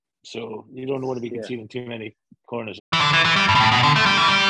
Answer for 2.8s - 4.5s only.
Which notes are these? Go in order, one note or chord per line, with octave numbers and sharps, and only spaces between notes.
E3
D3
E3
E3
G3
G2
B2
A2
B2
D3
A3
G3
E3
G3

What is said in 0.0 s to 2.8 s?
so you don't want to be conceding yeah. too many corners.